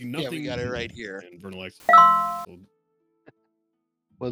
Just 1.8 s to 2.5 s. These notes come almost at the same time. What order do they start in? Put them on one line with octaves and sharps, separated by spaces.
F5 E6 C6